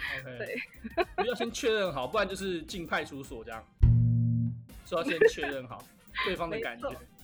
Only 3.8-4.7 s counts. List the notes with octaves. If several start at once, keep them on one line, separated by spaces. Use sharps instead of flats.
E2 A#2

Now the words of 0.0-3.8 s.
Okay. 对，要先确认好，不然就是进派出所这样。